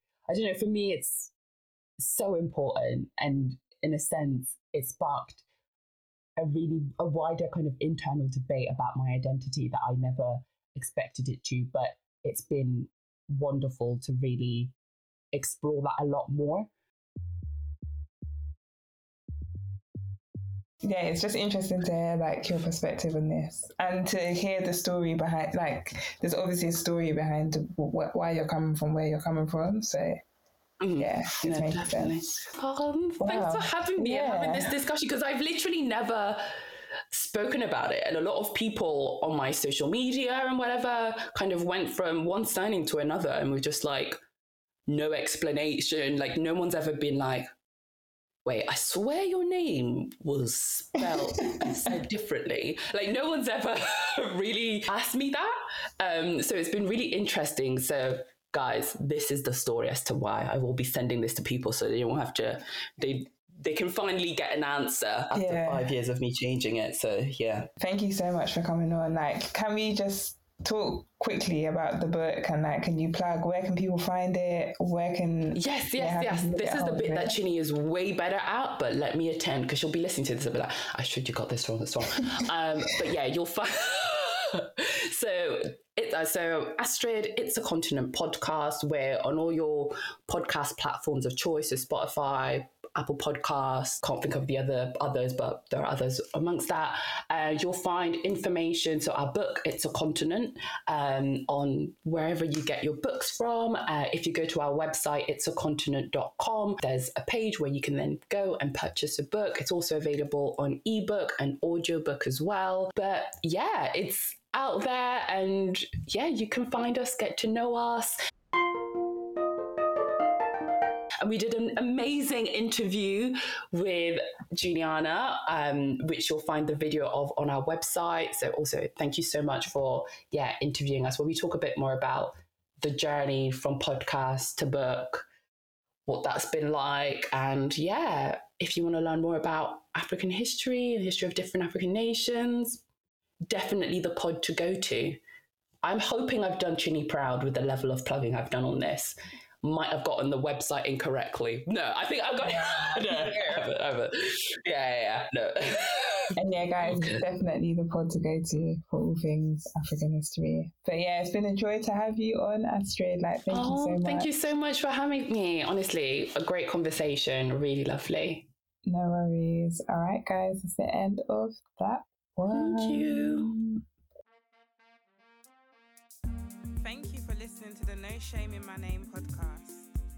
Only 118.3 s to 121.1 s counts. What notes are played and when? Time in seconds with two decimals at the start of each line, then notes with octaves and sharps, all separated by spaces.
118.53 F4 C6
118.75 A#4
118.95 F4
119.16 A#4
119.36 F4 D#5
119.58 A4 C5
119.77 F4 D#5
119.96 A4 C5 D5
120.08 D#5
120.20 D#4 F5
120.40 A#4 A5
120.54 G5
120.61 D#4
120.68 F5
120.82 A#4 G5